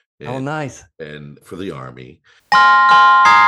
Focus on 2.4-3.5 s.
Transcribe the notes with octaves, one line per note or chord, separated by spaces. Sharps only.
G#5 C6 F6 A#6
G#5 C6 F6
A#5 D#6 G#6 C7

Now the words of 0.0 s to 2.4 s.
Oh, and, oh, nice. And for the army.